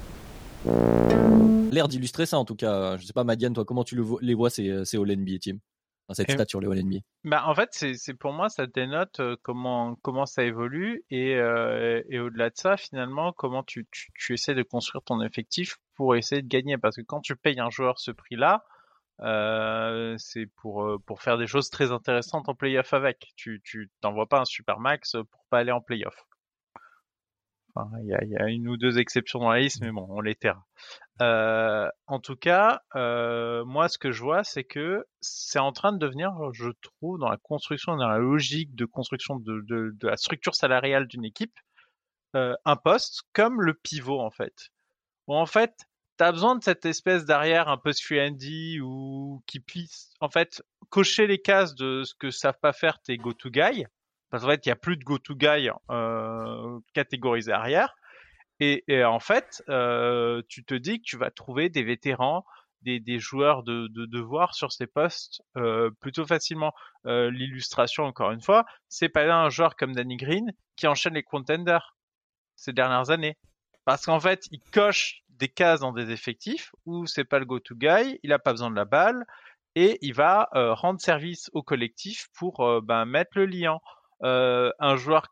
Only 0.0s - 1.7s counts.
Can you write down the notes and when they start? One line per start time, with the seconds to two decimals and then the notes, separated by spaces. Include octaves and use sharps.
0.66 A#1
1.10 A3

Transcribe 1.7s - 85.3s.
l'air d'illustrer ça en tout cas. Je sais pas, Madiane, toi, comment tu le les vois ces, ces All NBA team, enfin, cette stat sur les All NBA. Bah, en fait, c'est, c'est pour moi, ça dénote euh, comment comment ça évolue et euh, et au-delà de ça, finalement, comment tu, tu tu essaies de construire ton effectif pour essayer de gagner. Parce que quand tu payes un joueur ce prix-là, euh, c'est pour euh, pour faire des choses très intéressantes en playoff avec. Tu tu t'envoies pas un super max pour pas aller en playoff il y, a, y, a, une ou deux exceptions dans la liste, mais bon, on les taira. Euh, en tout cas, euh, moi, ce que je vois, c'est que c'est en train de devenir, je trouve, dans la construction, dans la logique de construction de, de, de la structure salariale d'une équipe, euh, un poste comme le pivot, en fait. Où, en fait, tu as besoin de cette espèce d'arrière un peu Andy ou qui puisse, en fait, cocher les cases de ce que savent pas faire tes go-to guys parce qu'en fait, il y a plus de go-to-guy euh, catégorisé arrière. Et, et en fait, euh, tu te dis que tu vas trouver des vétérans, des, des joueurs de, de devoir sur ces postes euh, plutôt facilement. Euh, L'illustration, encore une fois, c'est pas un joueur comme Danny Green qui enchaîne les contenders ces dernières années. Parce qu'en fait, il coche des cases dans des effectifs où c'est pas le go-to-guy, il a pas besoin de la balle et il va euh, rendre service au collectif pour euh, ben, mettre le lien. Euh, un joueur